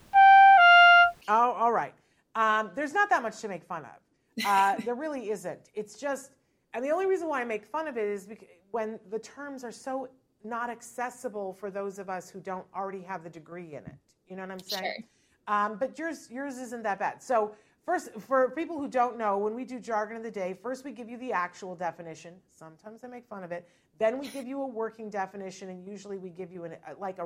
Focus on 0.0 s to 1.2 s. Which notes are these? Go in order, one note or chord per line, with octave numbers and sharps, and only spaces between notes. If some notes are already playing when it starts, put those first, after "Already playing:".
G5
F5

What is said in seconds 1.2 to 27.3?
Oh, all right. Um, there's not that much to make fun of. Uh, there really isn't. It's just, and the only reason why I make fun of it is because when the terms are so not accessible for those of us who don't already have the degree in it. You know what I'm saying? Sure. Um, but yours, yours isn't that bad. So First, for people who don't know, when we do jargon of the day, first we give you the actual definition. Sometimes I make fun of it. Then we give you a working definition, and usually we give you an, like a